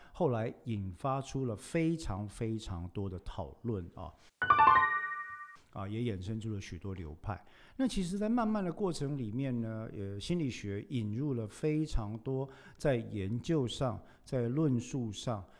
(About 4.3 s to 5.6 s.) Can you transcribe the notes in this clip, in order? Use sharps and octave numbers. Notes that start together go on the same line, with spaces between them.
F#6
D6
A5
C6
A#6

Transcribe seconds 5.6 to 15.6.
啊，也衍生出了许多流派。那其实，在慢慢的过程里面呢，呃，心理学引入了非常多在研究上、在论述上、